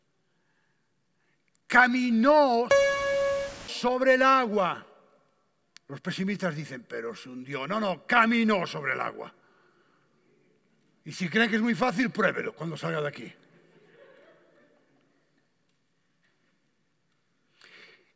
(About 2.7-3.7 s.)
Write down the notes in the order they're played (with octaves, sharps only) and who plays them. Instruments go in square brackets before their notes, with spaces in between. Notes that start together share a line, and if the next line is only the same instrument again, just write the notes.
[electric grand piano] C#5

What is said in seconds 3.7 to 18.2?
sobre el agua. Los pesimistas dicen, pero se hundió. No, no, caminó sobre el agua. Y si creen que es muy fácil, pruébelo cuando salga de aquí.